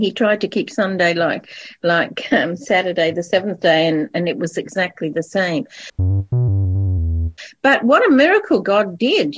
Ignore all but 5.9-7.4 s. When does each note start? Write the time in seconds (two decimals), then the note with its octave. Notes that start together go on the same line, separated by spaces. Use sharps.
5.99 F#2
6.10 G2
6.32 B2
6.48 G2
6.65 F#2
6.75 G2
6.87 F#2
6.98 E2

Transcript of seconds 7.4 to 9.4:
But what a miracle God did!